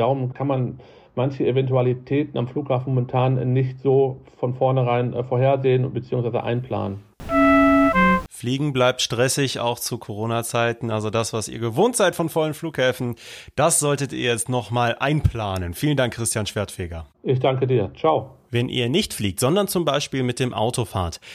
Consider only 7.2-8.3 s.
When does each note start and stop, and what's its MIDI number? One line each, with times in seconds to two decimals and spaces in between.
7.31 7.87 61
7.31 7.90 76
7.94 8.14 54
7.94 8.16 72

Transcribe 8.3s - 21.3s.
Fliegen bleibt stressig, auch zu Corona-Zeiten. Also das, was ihr gewohnt seid von vollen Flughäfen, das solltet ihr jetzt nochmal einplanen. Vielen Dank, Christian Schwertfeger. Ich danke dir. Ciao. Wenn ihr nicht fliegt, sondern zum Beispiel mit dem Auto fahrt,